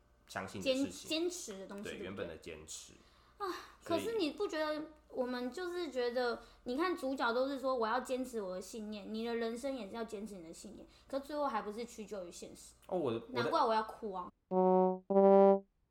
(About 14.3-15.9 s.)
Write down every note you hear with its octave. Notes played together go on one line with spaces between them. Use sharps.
F#3
G3